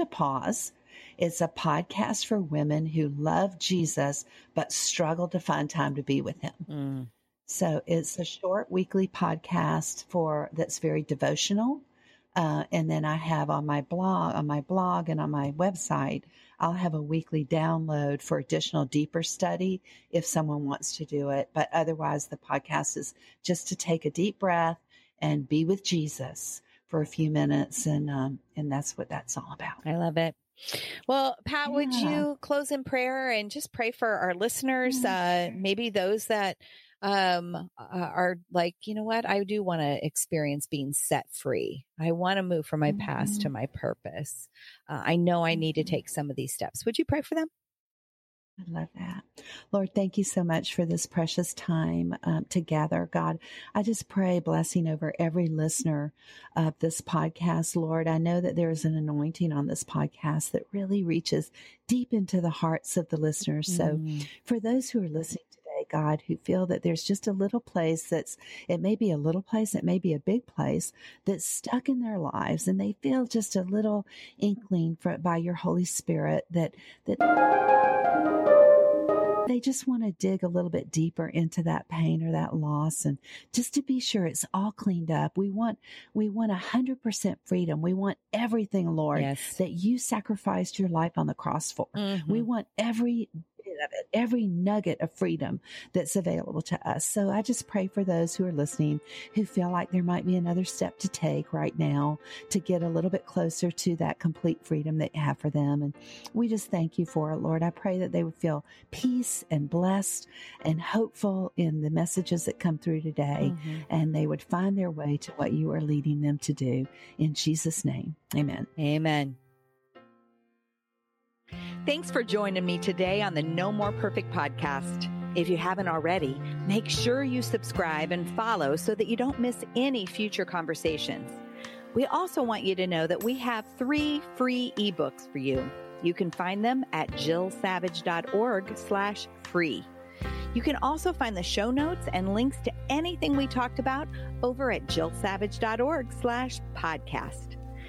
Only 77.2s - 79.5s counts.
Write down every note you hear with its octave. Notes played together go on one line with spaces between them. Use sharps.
D#4 F5
C5 G#5
G#4 G5
C5 G#5
C5 G5
G#4 F5
D#4
D#5
G#4
C5 D5
C5
G#4
D#4
G#4 D#5
G#4